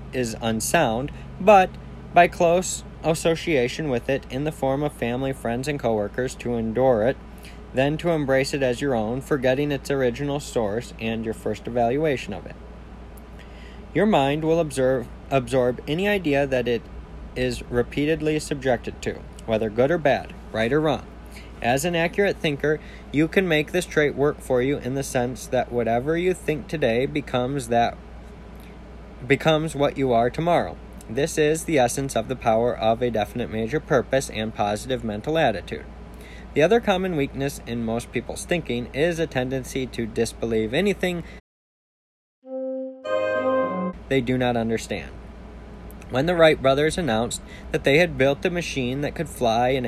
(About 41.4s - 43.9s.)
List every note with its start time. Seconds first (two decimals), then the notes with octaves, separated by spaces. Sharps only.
42.45 C4
43.05 D#2 G#2 C5 D#5
43.35 C4
43.63 F#3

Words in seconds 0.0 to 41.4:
is unsound, but by close association with it in the form of family, friends, and coworkers to endure it, then to embrace it as your own, forgetting its original source and your first evaluation of it. Your mind will observe, absorb any idea that it is repeatedly subjected to, whether good or bad, right or wrong. As an accurate thinker, you can make this trait work for you in the sense that whatever you think today becomes that becomes what you are tomorrow. This is the essence of the power of a definite major purpose and positive mental attitude. The other common weakness in most people's thinking is a tendency to disbelieve anything